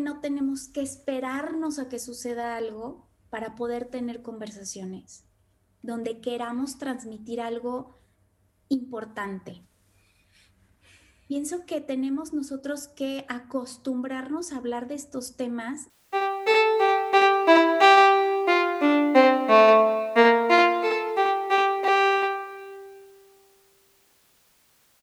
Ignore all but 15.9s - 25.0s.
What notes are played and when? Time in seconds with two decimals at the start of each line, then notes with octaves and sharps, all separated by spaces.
16.13 G4
16.46 A4
16.80 G4
17.13 G4
17.47 E4
17.81 G4
18.48 F4
18.82 D4
19.15 C4
19.49 A3
20.16 A#3
20.50 F4
20.83 A4
21.17 G4
21.50 G4
21.84 G4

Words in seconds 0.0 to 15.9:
no tenemos que esperarnos a que suceda algo para poder tener conversaciones donde queramos transmitir algo importante. Pienso que tenemos nosotros que acostumbrarnos a hablar de estos temas